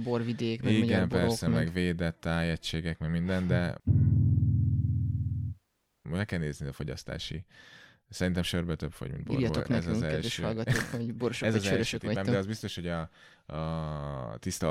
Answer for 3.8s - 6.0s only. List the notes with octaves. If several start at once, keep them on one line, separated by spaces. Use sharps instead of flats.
F2 G#2 B2 D3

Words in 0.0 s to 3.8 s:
borvidék, meg Igen, magyar borok, persze, meg védett tájegységek, meg minden, de